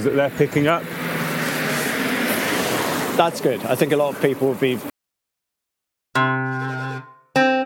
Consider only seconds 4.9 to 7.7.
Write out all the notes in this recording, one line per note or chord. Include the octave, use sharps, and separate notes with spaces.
C3
C4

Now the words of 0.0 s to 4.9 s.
that they're picking up. That's good. I think a lot of people would be